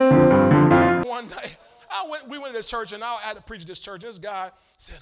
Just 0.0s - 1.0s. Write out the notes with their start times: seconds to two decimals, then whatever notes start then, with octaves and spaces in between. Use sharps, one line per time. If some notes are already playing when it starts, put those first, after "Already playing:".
Already playing: C4
0.11 D3 F3
0.31 G2
0.51 D3 F3
0.71 F2 F4
0.81 F4